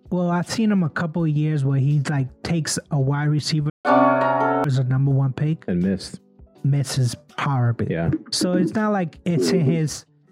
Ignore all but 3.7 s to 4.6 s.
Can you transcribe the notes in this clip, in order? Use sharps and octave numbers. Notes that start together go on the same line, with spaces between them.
C3 C#4 D5 F#5
A#5
A4